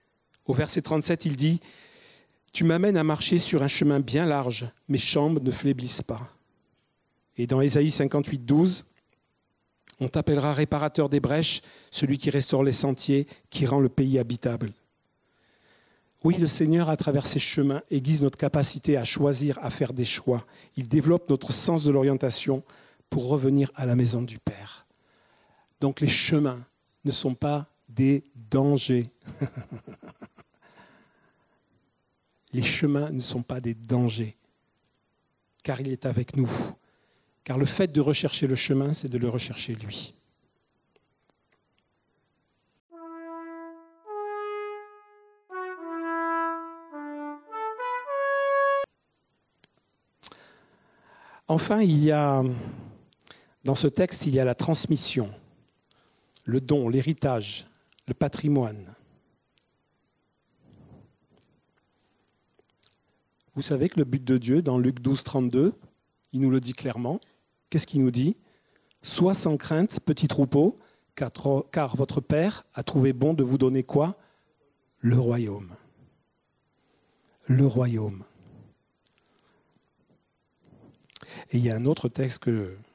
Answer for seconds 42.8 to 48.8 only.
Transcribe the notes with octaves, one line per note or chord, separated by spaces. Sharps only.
E4
G#4
F#4
E4
D4
A4
B4
C#5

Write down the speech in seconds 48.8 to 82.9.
Enfin, il y a, dans ce texte, il y a la transmission, le don, l'héritage, le patrimoine. Vous savez que le but de Dieu, dans Luc 12, 32, il nous le dit clairement. Qu'est-ce qu'il nous dit? Sois sans crainte, petit troupeau, car votre Père a trouvé bon de vous donner quoi? Le royaume. Le royaume. Et il y a un autre texte que